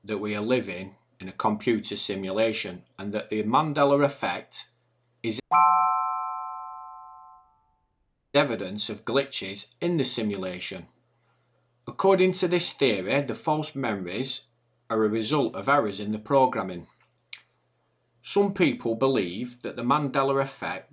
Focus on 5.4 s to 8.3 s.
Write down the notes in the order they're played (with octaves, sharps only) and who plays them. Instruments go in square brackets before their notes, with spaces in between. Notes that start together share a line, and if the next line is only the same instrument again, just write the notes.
[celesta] F#5 A5 C6 D6 E6 D7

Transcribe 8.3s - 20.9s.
evidence of glitches in the simulation. According to this theory, the false memories are a result of errors in the programming. Some people believe that the Mandela effect